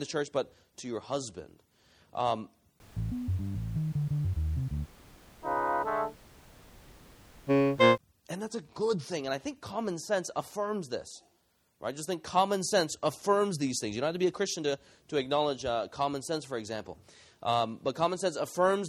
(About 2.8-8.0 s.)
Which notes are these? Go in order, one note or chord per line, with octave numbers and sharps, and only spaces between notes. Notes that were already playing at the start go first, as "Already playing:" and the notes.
A1
B3
F#2
G2
A1
D#3
D3
D3
F#2
D#2
C3
D2
C#3 D#4 F4 B4
D3 G#3 A3
C#3
A#2 C5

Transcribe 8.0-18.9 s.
and that's a good thing. And I think common sense affirms this. Right? I just think common sense affirms these things. You don't have to be a Christian to, to acknowledge uh, common sense, for example. Um, but common sense affirms